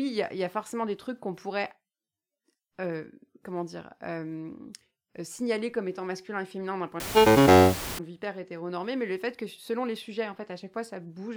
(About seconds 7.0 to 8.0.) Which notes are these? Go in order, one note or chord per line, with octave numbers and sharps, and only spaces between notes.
A3
A2
C#3
F#2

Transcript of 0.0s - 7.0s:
il y, y a, forcément des trucs qu'on pourrait, comment dire euh, signalé comme étant masculin et féminin d'un point